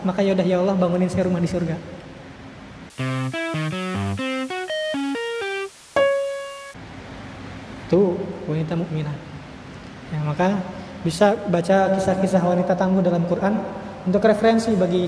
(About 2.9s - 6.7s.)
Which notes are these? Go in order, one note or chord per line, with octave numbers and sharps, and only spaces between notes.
C3
E4
D#3
F#3
G2
C4
F#4
D#5
C#4
A#4
G4
C#5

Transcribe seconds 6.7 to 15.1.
tuh wanita mukminah ya maka bisa baca kisah-kisah wanita tangguh dalam Quran untuk referensi bagi